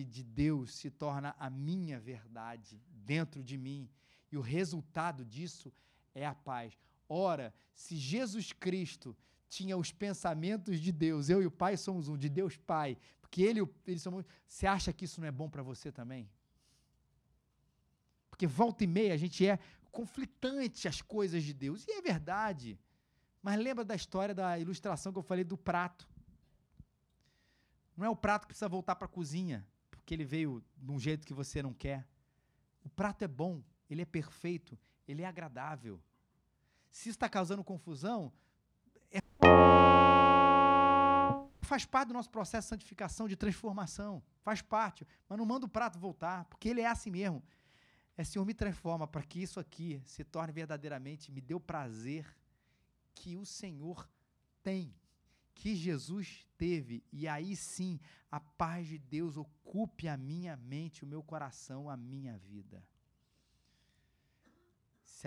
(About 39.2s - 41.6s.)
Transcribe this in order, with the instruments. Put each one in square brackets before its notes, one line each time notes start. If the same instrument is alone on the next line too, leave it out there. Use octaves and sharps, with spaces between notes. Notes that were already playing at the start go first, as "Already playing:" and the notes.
[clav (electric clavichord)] F2 D#5 [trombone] C#4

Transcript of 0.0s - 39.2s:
de Deus se torna a minha verdade dentro de mim. E o resultado disso é a paz. Ora, se Jesus Cristo tinha os pensamentos de Deus, eu e o Pai somos um, de Deus Pai, porque ele, ele somos. Você acha que isso não é bom para você também? Porque volta e meia a gente é conflitante às coisas de Deus, e é verdade. Mas lembra da história da ilustração que eu falei do prato. Não é o prato que precisa voltar para a cozinha, porque ele veio de um jeito que você não quer. O prato é bom, ele é perfeito, ele é agradável. Se está causando confusão, é,